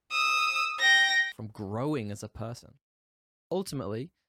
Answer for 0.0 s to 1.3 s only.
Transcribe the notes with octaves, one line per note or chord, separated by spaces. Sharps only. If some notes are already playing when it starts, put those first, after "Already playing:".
D#6 E6
G5 A#6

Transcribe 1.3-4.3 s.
from growing as a person. Ultimately,